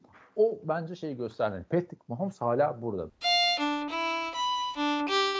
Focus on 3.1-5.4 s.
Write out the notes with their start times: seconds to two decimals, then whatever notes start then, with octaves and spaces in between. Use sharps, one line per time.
3.22 F5
3.59 D4
3.90 E4
4.35 B5
4.76 D4
5.08 G4